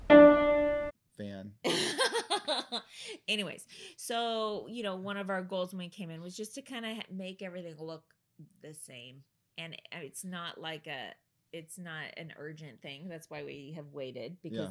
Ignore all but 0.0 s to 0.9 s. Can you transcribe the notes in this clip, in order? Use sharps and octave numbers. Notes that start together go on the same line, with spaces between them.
D4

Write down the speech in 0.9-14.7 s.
fan. Anyways, so you know, one of our goals when we came in was just to kind of make everything look the same, and uh, it's not like a, it's not an urgent thing. That's why we have waited because Yeah.